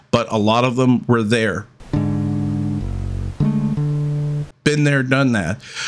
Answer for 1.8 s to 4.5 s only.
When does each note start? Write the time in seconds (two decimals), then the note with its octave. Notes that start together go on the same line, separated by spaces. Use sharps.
1.93 G#2 D3
2.81 F#1
3.40 D3 G#3 A3
3.77 D3